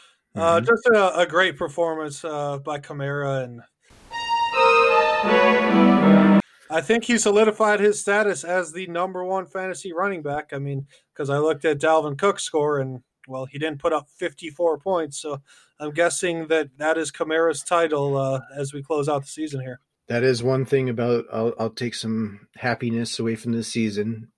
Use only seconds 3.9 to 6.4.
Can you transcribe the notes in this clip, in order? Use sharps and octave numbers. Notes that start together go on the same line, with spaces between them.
A#5
A#4 C5 D#6 E6
D#5 A5
A3 F#4 B4 C#5
G3 B3 E4 D5
C3 D#3 E3 G3